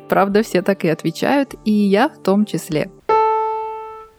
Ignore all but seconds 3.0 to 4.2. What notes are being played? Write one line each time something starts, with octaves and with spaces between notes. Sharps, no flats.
A4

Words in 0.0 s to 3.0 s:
Правда, все так и отвечают, и я в том числе.